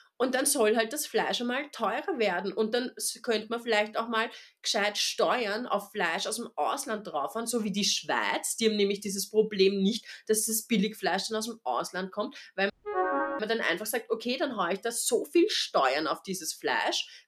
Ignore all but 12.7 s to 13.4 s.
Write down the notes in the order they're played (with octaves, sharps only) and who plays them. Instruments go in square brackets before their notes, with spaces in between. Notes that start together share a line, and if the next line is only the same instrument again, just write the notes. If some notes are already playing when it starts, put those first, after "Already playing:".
[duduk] G#4
[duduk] F#4 [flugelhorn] C#5
[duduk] D#4
C#4
D#4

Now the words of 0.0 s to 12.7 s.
Und dann soll halt das Fleisch einmal teurer werden und dann könnte man vielleicht auch mal gescheit Steuern auf Fleisch aus dem Ausland draufhauen, so wie die Schweiz. Die haben nämlich dieses Problem nicht, dass das Billigfleisch dann aus dem Ausland kommt, weil